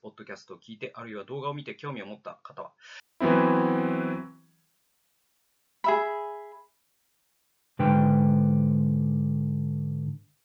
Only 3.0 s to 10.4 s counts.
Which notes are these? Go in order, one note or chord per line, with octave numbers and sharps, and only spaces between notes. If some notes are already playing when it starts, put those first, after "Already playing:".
E3 F#3 B3 C4 E4
G#4 E5 B5
G#2 D3 B4 G5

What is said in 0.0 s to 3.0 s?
ポッドキャストを聞いて、あるいは動画を見て興味を持った方は、